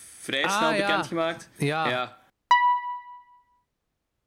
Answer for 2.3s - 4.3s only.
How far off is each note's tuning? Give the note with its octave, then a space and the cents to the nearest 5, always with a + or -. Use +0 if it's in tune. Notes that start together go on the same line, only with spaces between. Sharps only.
B5 -15